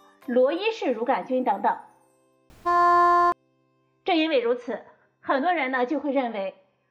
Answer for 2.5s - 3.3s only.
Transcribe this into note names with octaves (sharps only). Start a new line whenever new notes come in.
F4